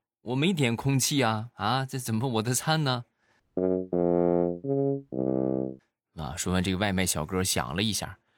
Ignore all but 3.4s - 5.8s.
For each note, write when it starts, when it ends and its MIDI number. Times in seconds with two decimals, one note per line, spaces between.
3.57 3.79 42
3.93 4.53 41
4.65 4.94 49
5.13 5.69 36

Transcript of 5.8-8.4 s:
啊，说完这个外卖小哥想了一下，